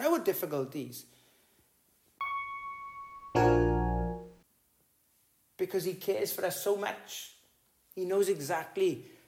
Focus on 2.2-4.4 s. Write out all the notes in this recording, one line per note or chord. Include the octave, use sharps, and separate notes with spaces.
C#6
A#1 F3 D4 F#4 A#4 G#5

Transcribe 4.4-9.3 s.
Because he cares for us so much. He knows exactly